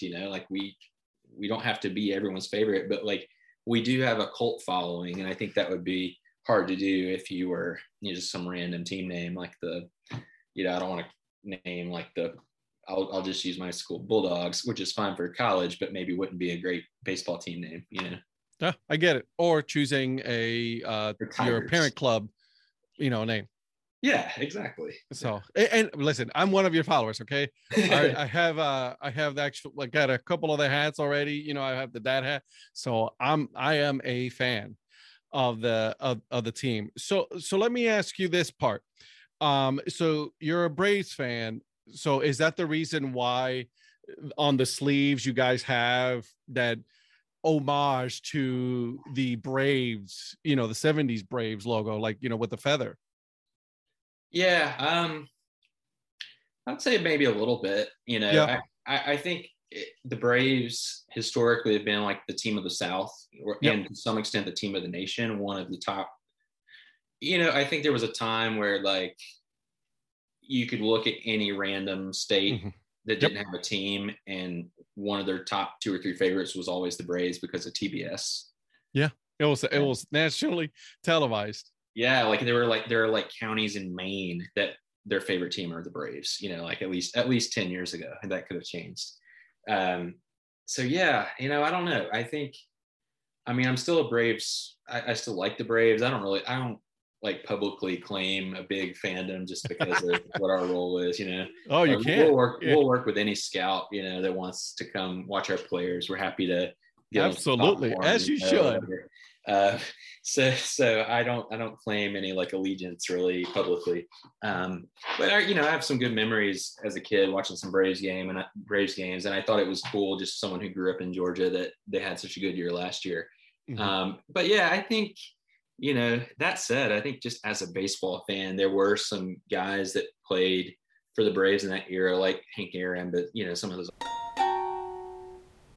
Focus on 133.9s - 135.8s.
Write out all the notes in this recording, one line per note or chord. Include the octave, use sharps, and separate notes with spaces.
F5 A#5
F#4 G5 A5 A#5